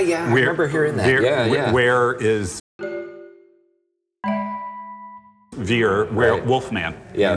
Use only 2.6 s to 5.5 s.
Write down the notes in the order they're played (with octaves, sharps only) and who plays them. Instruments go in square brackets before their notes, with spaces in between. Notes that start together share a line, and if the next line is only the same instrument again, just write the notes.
[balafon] F4 G4 D5
[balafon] G#3 D5 E5 [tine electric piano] B5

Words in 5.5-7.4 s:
vir? Where Right. wolfman? yeah,